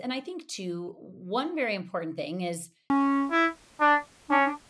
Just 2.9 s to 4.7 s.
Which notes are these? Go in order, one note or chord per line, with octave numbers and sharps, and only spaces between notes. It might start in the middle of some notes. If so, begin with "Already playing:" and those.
Already playing: C#4
E4
D4
C#4 D4
D4